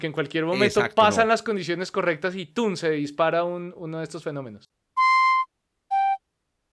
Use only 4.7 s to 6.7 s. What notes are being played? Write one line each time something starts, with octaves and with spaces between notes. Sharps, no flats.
C6
G5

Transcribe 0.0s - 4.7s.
que en cualquier momento pasan las condiciones correctas y ¡tum! se dispara uno de estos fenómenos.